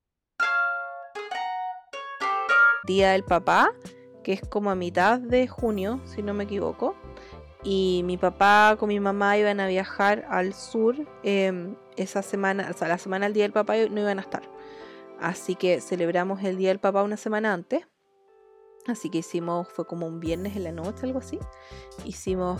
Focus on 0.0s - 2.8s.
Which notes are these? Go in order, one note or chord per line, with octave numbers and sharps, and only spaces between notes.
C#5 F5 A5 F6
G#4 D#6
F#5 A#5
C#5
D4 G4 A4 C5
A#4 C#5 D5 D#6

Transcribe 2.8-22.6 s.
Día del Papá, que es como a mitad de junio, si no me equivoco. Y mi papá con mi mamá iban a viajar al sur em, esa semana, o sea, la semana del Día del Papá no iban a estar. Así que celebramos el Día del Papá una semana antes. Así que hicimos, fue como un viernes en la noche, algo así. Hicimos